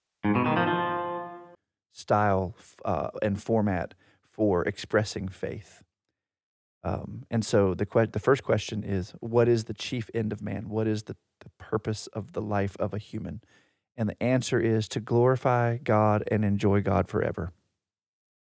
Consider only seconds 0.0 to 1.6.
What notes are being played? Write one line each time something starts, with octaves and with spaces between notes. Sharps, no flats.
G#2
B2
D#3
F3
F3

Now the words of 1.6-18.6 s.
style uh, and format for expressing faith. Um, and so the que- the first question is, what is the chief end of man? What is the, the purpose of the life of a human? And the answer is to glorify God and enjoy God forever.